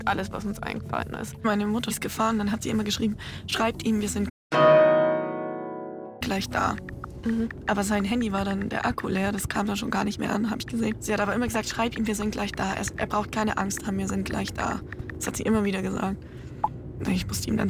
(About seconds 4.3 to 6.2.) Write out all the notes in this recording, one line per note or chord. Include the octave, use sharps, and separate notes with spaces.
A2 D#3 F#3 B3 D#5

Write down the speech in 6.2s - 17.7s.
gleich da. Mhm. Aber sein Handy war dann der Akku leer, das kam dann schon gar nicht mehr an, habe ich gesehen. Sie hat aber immer gesagt, schreib ihm, wir sind gleich da. Er, er braucht keine Angst haben, wir sind gleich da. Das hat sie immer wieder gesagt. Ich musste ihm dann